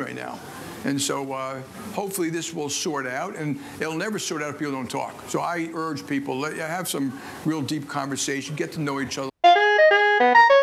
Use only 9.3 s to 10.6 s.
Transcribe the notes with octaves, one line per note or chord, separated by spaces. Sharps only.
F5
G#4
D#5
G#4
B3
A#5
C#5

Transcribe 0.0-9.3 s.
right now. And so uh, hopefully this will sort out, and it'll never sort out if people don't talk. So I urge people, let, have some real deep conversation, get to know each other